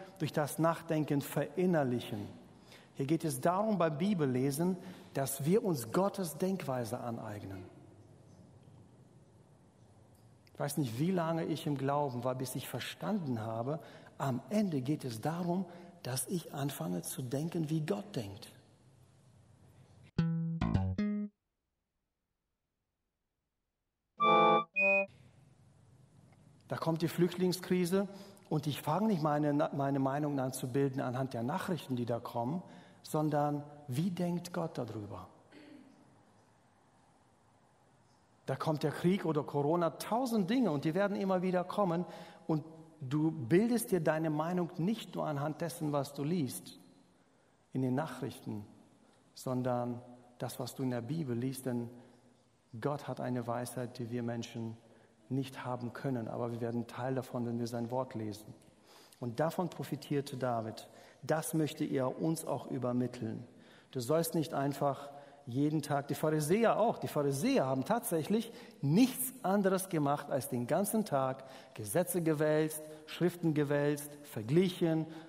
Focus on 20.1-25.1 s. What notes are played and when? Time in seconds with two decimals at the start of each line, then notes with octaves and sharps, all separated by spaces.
20.19 E3
20.61 A1
20.74 F#2
20.98 G#3
24.20 E3 F3 A3 D6
24.76 G3 D#7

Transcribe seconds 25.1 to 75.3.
Da kommt die Flüchtlingskrise und ich fange nicht meine, meine Meinung an zu bilden anhand der Nachrichten, die da kommen, sondern wie denkt Gott darüber? Da kommt der Krieg oder Corona, tausend Dinge und die werden immer wieder kommen und du bildest dir deine Meinung nicht nur anhand dessen, was du liest in den Nachrichten, sondern das, was du in der Bibel liest, denn Gott hat eine Weisheit, die wir Menschen nicht haben können, aber wir werden Teil davon, wenn wir sein Wort lesen. Und davon profitierte David. Das möchte er uns auch übermitteln. Du sollst nicht einfach jeden Tag, die Pharisäer auch, die Pharisäer haben tatsächlich nichts anderes gemacht, als den ganzen Tag Gesetze gewälzt, Schriften gewälzt, verglichen,